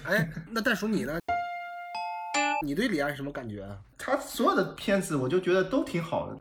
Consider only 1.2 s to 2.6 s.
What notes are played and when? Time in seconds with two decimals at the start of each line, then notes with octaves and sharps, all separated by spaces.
1.28 F5
1.95 A5
2.34 D4 G#5 E7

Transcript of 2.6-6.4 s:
你对李安什么感觉啊？他所有的片子，我就觉得都挺好的。